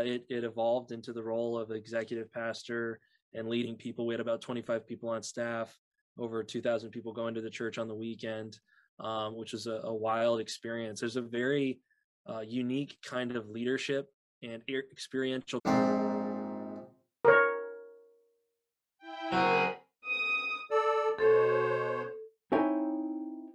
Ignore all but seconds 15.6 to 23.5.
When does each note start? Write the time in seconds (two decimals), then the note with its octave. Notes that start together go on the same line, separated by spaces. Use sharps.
15.65 A#1 G#2 C4 D5
17.25 A#4 C#5
18.98 E4 G5
19.32 F#3 C4 F#4 G#4 A#4 B5
20.06 D#6
20.71 A4 D5 E6
21.19 B2 A4 C5 C#5
22.52 C4 D#4 E4 C#5 G5 G#5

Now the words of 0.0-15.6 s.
it, it evolved into the role of executive pastor and leading people. We had about 25 people on staff, over 2,000 people going to the church on the weekend, um, which was a, a, wild experience. There's a very uh, unique kind of leadership and experiential